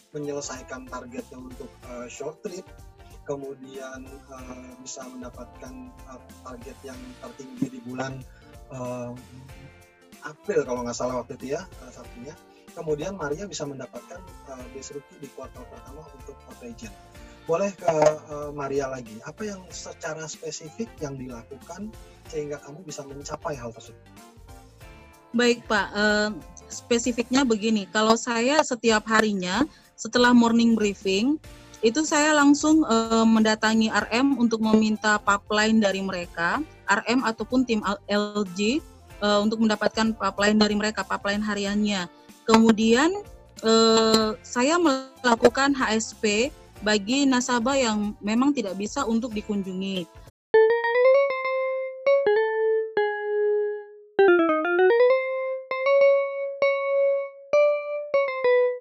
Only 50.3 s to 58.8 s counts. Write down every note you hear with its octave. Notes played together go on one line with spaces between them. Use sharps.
A4
A#4
A#4
B4
C5
C#5
C5
C5
C#5
G#4
A4
G#4
G4
F4
E4
D#4
F4
F#4
A#4
B4
C5
C5
C#5
C#5
C#5
D5
C#5
C5
B4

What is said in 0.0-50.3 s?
menyelesaikan targetnya untuk uh, short trip, kemudian uh, bisa mendapatkan uh, target yang tertinggi di bulan uh, April kalau nggak salah waktu itu ya uh, satunya. Kemudian Maria bisa mendapatkan uh, base rookie di kuartal pertama untuk Hot Region. Boleh ke uh, Maria lagi, apa yang secara spesifik yang dilakukan sehingga kamu bisa mencapai hal tersebut? Baik Pak, eh, spesifiknya begini, kalau saya setiap harinya setelah morning briefing itu saya langsung eh, mendatangi RM untuk meminta pipeline dari mereka, RM ataupun tim LG eh, untuk mendapatkan pipeline dari mereka, pipeline hariannya. Kemudian eh, saya melakukan HSP bagi nasabah yang memang tidak bisa untuk dikunjungi.